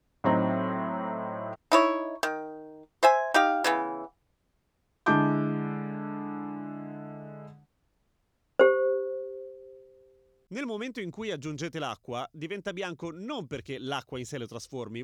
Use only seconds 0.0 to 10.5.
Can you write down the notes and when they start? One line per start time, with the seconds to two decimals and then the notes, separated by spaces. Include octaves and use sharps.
0.24 A2 F#3 C4 D#4
1.72 D#4 E4 C#5
2.23 D#3
3.03 C5 E5 G#5
3.34 D#4 G4 F5
3.64 C#3 E3 B3
5.06 D3 G#3 E4 A5 D6 G6
8.59 G4 C5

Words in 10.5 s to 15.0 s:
Nel momento in cui aggiungete l'acqua, diventa bianco non perché l'acqua in sé lo trasformi,